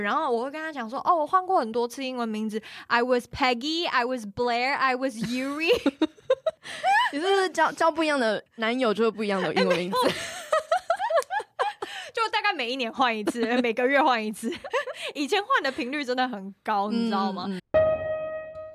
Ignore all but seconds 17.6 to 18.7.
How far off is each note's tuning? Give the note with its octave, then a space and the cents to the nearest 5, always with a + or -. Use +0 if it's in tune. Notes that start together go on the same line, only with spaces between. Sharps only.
D#5 +15